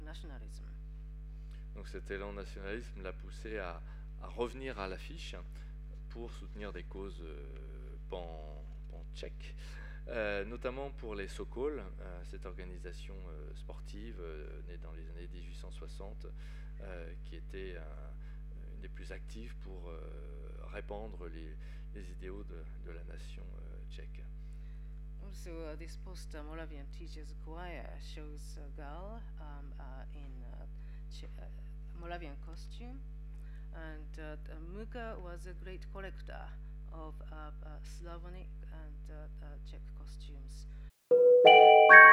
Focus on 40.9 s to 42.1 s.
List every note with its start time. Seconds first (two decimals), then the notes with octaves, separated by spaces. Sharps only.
41.11 B4
41.44 A4 D#5 F#5 G5 D7 F#7
41.89 C#6 G6 G#6 A#6 C#7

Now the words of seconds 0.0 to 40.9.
nationalism. Donc cet élan nationalisme l'a poussé à, à revenir à l'affiche pour soutenir des causes euh, pan tchèque, euh, notamment pour les Sokol, euh, cette organisation sportive née dans les années 1860, qui était une des plus actives pour répandre les, idéaux de, la nation tchèque. Also, uh, this poster Moravian Teachers Choir shows a girl um, uh, in uh, Moravian costume, and uh, Muka was a great collector of uh, uh, Slavonic and uh, Czech costumes.